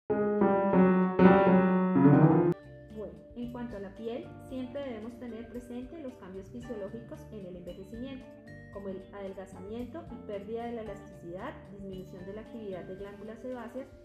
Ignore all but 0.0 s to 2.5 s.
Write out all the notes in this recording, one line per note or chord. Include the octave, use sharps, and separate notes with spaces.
G#3
G3
F#3
F#3
G3
F#3
C#3
D3
D#3
E3
F3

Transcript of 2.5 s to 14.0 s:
Bueno, en cuanto a la piel, siempre debemos tener presente los cambios fisiológicos en el envejecimiento como el adelgazamiento y pérdida de la elasticidad, disminución de la actividad de glándulas sebáceas